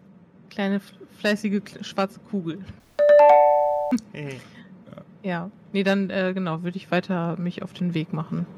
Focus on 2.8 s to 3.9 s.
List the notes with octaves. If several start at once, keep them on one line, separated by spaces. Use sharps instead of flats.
D5
D5
A5
F#5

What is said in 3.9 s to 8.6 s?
Hey. Ja, nee, dann äh, genau, würde ich weiter mich auf den Weg machen.